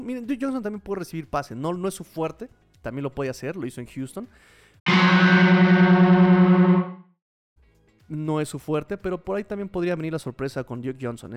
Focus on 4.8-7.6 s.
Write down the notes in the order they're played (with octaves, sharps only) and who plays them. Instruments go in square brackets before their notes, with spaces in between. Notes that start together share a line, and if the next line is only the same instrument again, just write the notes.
[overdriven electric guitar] F3 F#3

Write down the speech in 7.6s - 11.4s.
no es su fuerte, pero por ahí también podría venir la sorpresa con Duke Johnson,